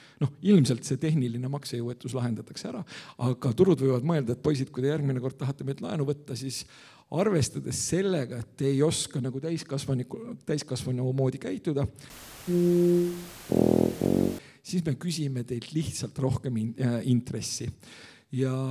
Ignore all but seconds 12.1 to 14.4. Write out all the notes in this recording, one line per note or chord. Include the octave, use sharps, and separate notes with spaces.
F3
E1
F#1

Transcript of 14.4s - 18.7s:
siis me küsime teilt lihtsalt rohkem in, äh, intressi. Ja